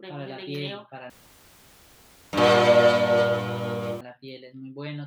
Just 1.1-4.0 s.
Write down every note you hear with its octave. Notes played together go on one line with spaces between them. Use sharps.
G2 A#2